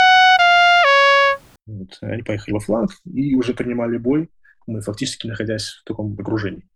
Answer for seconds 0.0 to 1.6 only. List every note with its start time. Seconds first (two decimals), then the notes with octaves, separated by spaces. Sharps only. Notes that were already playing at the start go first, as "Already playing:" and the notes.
Already playing: F#5
0.39 F5
0.84 C#5